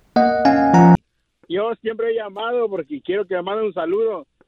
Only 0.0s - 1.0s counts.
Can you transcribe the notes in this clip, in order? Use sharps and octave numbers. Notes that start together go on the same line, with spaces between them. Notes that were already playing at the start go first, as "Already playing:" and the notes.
A#3 D#5 F#5
C#4 F5 G#5
F3 F#5 A#5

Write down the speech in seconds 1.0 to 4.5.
Yo siempre he llamado porque quiero que me manden un saludo,